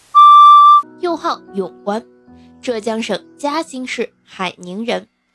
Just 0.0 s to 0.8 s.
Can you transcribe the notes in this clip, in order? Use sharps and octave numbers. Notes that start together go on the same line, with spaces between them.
D6